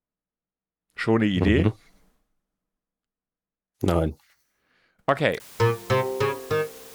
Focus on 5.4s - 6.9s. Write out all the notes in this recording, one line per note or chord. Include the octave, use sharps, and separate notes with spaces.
A#2
C3
C#3
D#3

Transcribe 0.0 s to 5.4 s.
Schon eine Idee? Mhm. Nein. Okay.